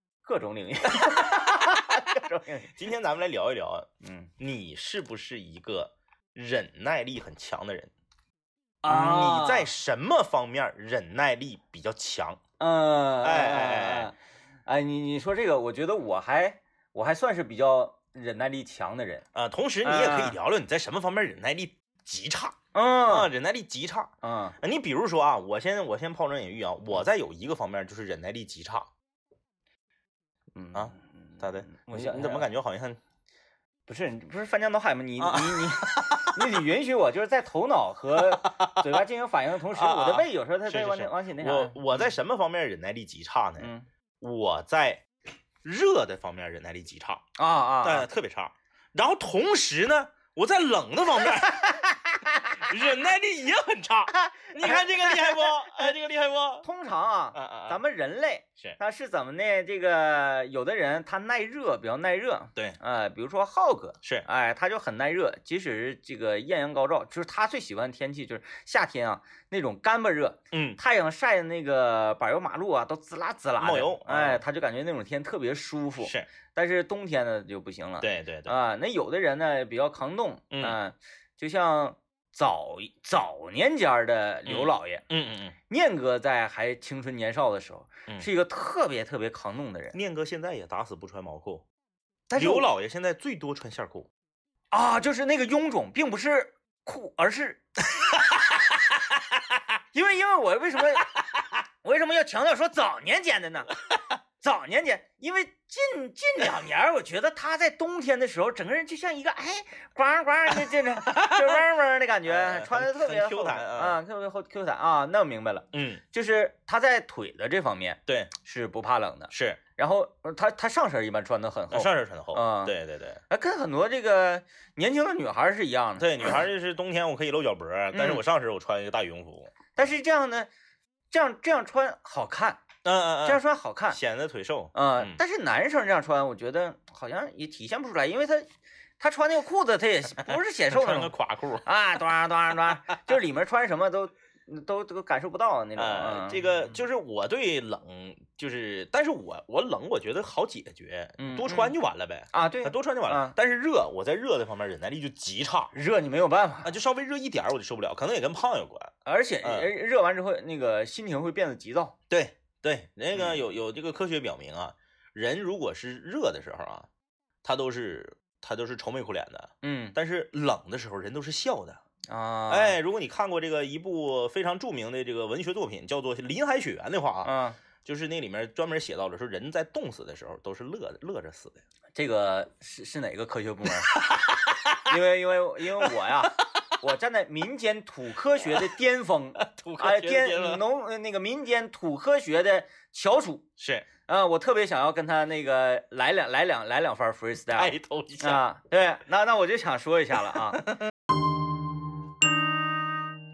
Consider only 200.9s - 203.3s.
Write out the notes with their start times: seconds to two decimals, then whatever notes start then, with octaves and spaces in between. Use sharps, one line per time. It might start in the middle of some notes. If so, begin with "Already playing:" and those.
201.09 D#2 D3 D#3 C6
202.22 D#3 D4 D#4 G6 F7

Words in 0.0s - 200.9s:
各种领域，各种领域，今天咱们来聊一聊啊，嗯你是不是一个忍耐力很强的人？啊你在什么方面忍耐力比较强？嗯，哎哎哎。哎你你说这个，我觉得我还我还算是比较忍耐力强的人，啊、同时你也可以啊聊聊你在什么方面忍耐力极差？啊，嗯忍耐力极差。嗯。啊你比如说啊，我先我先抛砖引玉啊，我在有一个方面就是忍耐力极差，嗯啊，咋的？我想你你怎么感觉好像不是不是翻江倒海吗？你啊你你你得允许我，就是在头脑和嘴巴进行反应的同时，我的胃有时候它在往往起那啥。我我在什么方面忍耐力极差呢？嗯我在热的方面忍耐力极差，啊啊但特别差。然后同时呢，我在冷的方面忍耐力也很差。你看这个厉害不？哎，这个厉害不？通常啊！咱们人类是他是怎么呢？这个有的人他耐热，比较耐热，对呃，比如说浩哥，是哎，他就很耐热，即使这个艳阳高照，就是他最喜欢的天气就是夏天啊，那种干巴热，嗯太阳晒的那个柏油马路啊，都滋啦滋啦的冒油哎，嗯他就感觉那种天特别舒服。是，但是冬天呢就不行了。对对对，啊，那有的人呢比较抗冻，嗯啊就像早早年间儿的刘老爷，嗯嗯嗯念哥在还青春年少的时候，嗯是一个特别特别抗冻的人嗯，。念哥现在也打死不穿毛裤，但是刘老爷现在最多穿线裤。啊，就是那个臃肿，并不是裤，而是，因为因为我为什么我为什么要强调说早年间的呢？早年间，因为近近两年， 我觉得他在冬天的时候，整个人就像一个哎 呱呱的这这这嗡嗡的感觉哎，穿的特别 Q 厚弹啊啊，特别厚 Q 弹啊。那我明白了，嗯，就是他在腿的这方面对，是不怕冷的，是然后呃他他上身一般穿的很厚，上身穿的厚。啊对对对哎，跟很多这个年轻的女孩是一样的。对，女孩就是冬天我可以露脚脖，但是嗯我上身我穿一个大羽绒服。但是这样呢，这样这样穿好看，嗯嗯这样穿好看，显得腿瘦。嗯嗯，但是男生这样穿，我觉得好像也体现不出来，因为他他穿那个裤子，他也不是显瘦那穿个种垮裤。啊， 端端端，就是里面穿什么都都都感受不到那种。这个就是我对冷，就是，但是我我冷，我觉得好解决，嗯多穿就完了呗，啊，对，多穿就完了啊。但是热，我在热的方面忍耐力就极差热你没有办法，啊，就稍微热一点儿我就受不了，可能也跟胖有关。而且热完之后那个心情会变得急躁。对对，那个嗯有有这个科学表明啊，人如果是热的时候啊，他都是他都是愁眉苦脸的，嗯但是冷的时候人都是笑的。啊，哎，如果你看过这个一部非常著名的这个文学作品，叫做《林海雪原》的话啊，啊，就是那里面专门写到了说，人在冻死的时候都是乐乐着死的。这个是是哪个科学部门？因为因为因为我呀，我站在民间土科学的巅峰， 土哎，天巅农呃那个民间土科学的翘楚是啊，我特别想要跟他那个来两来两来两番 freestyle 一下，啊，对，那那我就想说一下了啊，